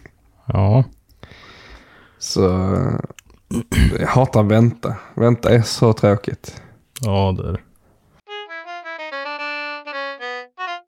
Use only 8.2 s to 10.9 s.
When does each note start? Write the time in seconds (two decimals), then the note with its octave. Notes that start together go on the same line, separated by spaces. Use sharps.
8.29 G#4
8.48 E4
8.66 F4
8.84 E4
8.99 D#4
9.12 C#4
9.25 D4
9.39 D4
9.87 D4
9.93 C#4
10.20 B3
10.59 F#4
10.67 F4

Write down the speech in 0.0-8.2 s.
ja. Så eh, jag hatar vänta. Vänta är så tråkigt. Ja, det är det.